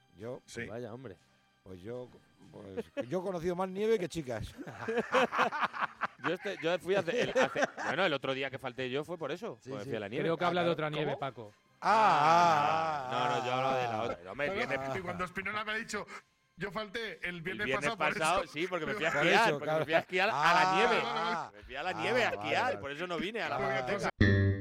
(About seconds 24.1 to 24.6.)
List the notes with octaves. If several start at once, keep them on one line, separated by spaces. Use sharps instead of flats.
G2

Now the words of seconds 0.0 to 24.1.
yo, Sí. Vaya, hombre. Pues yo, pues, yo he conocido más nieve que chicas. Yo, este- yo fui hace, el, hace- Bueno, el otro día que falté yo fue por eso. Sí, porque sí. fui a la nieve. Creo que habla de claro. otra nieve, ¿Cómo? Paco. Ah, ah, No, no, yo hablo de la ah. otra. No, no, viene- y cuando Spinola me ha dicho, Yo falté el El viernes, viernes pasado, por sí, porque me fui a esquiar, eso, porque claro. me fui a esquiar a Ah, la nieve. ah, me fui a la ah, nieve a esquiar, vale. por eso no vine a la Ah, biblioteca.